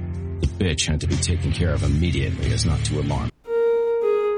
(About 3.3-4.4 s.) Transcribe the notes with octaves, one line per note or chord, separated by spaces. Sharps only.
A#4
G#4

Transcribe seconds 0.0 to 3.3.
The bitch had to be taken care of immediately as not to alarm